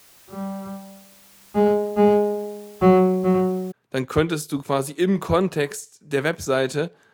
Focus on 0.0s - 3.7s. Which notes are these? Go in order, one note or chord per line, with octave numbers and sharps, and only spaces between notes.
G3
G#3
G#3
F#3
F#3